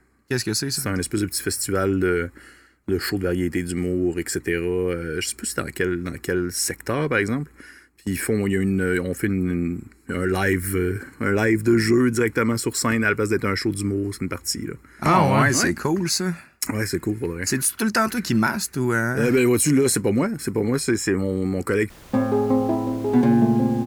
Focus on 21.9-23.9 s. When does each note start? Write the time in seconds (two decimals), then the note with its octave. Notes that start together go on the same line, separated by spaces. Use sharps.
22.13 A2 C4
22.32 G#4
22.50 C4
22.69 E4
22.87 C4
23.04 G#4
23.13 B2
23.23 A#2 C#3
23.42 A3
23.59 C4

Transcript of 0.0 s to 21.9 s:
Qu'est-ce que c'est, ça? C'est un espèce de petit festival de, de shows de variété d'humour, etc. Je sais pas si dans quel, dans quel secteur, par exemple. Puis ils font, il y a une, on fait une, une- un live, euh, un live de jeu directement sur scène à la place d'être un show d'humour, c'est une partie là. Ah ouais, ouais. c'est cool, ça. Ouais, c'est cool pour le vrai. C'est tout le temps toi qui maste ou... hein? Euh, ben vois-tu là, c'est pas moi, c'est pas moi, c'est c'est mon, mon collègue